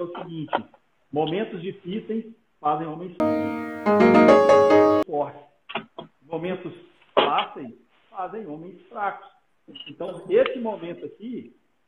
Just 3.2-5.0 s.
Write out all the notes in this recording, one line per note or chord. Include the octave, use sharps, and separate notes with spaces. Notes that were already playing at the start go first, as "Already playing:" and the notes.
Already playing: A#3 D#4
G#3
F#3 A#3
A#3 D#4
G#4 C#5
G#4 C#5
D#4 G#4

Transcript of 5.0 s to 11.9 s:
fortes, momentos fáceis fazem homens fracos. Então, esse momento aqui,